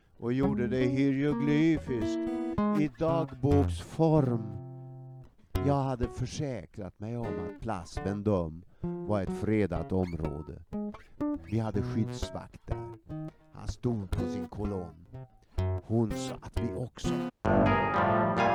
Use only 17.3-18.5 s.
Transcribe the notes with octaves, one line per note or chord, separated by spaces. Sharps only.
G1 A2
G#4 A#4
A2 F3 G3
A#2 G3 F5 G#5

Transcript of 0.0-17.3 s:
och gjorde det hieroglyfiskt i dagboksform. Jag hade försäkrat mig om att Place Vendôme var ett fredat område. Vi hade skyddsvakt där. Han stod på sin kolonn. Hon sa att vi också